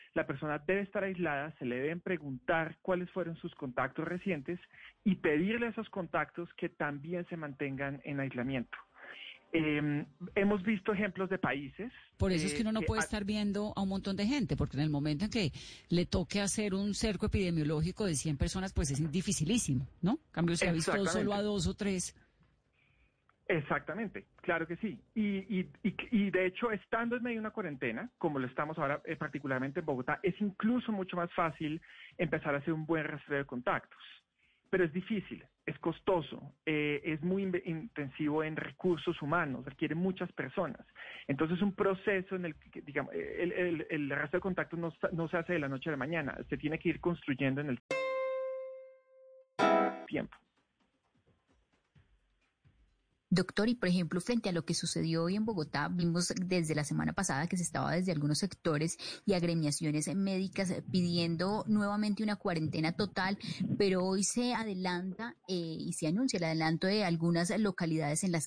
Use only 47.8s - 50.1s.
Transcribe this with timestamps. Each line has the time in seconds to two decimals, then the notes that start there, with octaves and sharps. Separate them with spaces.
47.91 C5
49.59 G3 G#3 B3 C4 E4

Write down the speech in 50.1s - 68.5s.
tiempo. Doctor, y por ejemplo, frente a lo que sucedió hoy en Bogotá, vimos desde la semana pasada que se estaba desde algunos sectores y agremiaciones médicas pidiendo nuevamente una cuarentena total, pero hoy se adelanta eh, y se anuncia el adelanto de algunas localidades en las